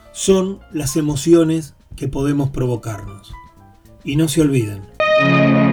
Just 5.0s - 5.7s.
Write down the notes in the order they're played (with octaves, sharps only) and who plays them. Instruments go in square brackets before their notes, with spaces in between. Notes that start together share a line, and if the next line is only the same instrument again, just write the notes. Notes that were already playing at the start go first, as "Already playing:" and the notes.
Already playing: [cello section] D#5
C#3 F3 A3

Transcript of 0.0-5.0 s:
son las emociones que podemos provocarnos. Y no se olviden